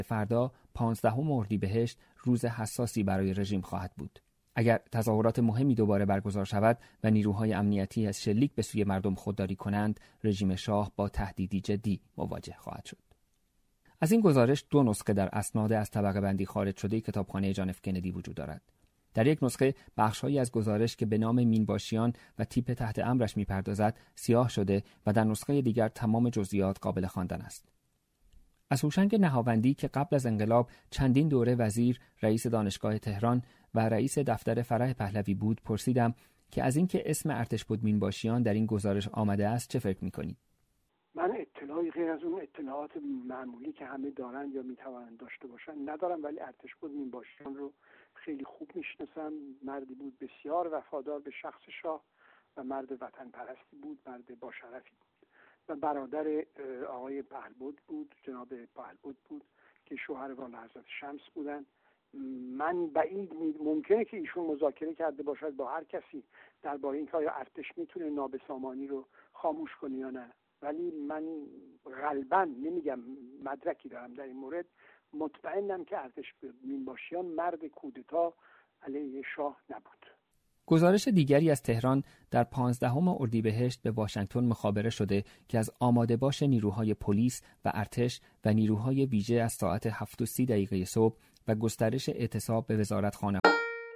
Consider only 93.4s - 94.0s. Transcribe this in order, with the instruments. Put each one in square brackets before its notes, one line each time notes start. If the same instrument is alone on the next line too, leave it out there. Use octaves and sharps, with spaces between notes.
[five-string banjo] A#4